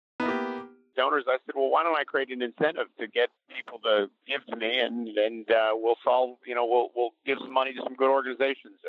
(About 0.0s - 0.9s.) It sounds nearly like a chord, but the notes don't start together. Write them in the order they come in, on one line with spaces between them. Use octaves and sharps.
B3 E4 A#3 G4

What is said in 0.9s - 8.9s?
donors, I said, well, why don't I create an incentive to get people to give to me, and and uh, we'll solve, you know, we'll we'll give some money to some good organizations